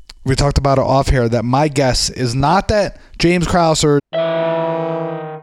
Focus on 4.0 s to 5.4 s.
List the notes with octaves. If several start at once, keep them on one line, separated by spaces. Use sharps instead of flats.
D#3 E3 E5